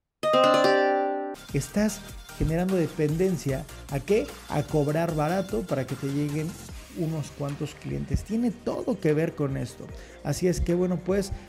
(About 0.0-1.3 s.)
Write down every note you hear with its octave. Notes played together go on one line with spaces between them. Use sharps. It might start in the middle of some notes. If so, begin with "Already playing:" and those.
D#5
C4
D4
D5
G4